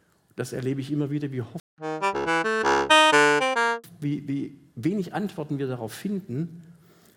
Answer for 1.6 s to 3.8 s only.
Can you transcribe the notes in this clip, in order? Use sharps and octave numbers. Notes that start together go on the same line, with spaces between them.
D#3
G3
C#2
E3
A3
C#2
D#4
D3
C4
A#3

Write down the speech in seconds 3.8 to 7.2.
wie, wie wenig Antworten wir darauf finden,